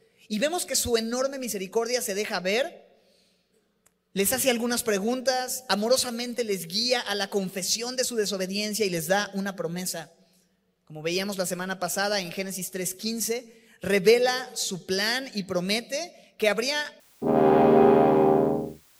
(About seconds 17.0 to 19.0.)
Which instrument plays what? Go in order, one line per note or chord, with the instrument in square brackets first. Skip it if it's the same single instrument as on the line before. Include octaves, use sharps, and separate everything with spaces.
[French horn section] D#2 C#3 G#3 A#3 G4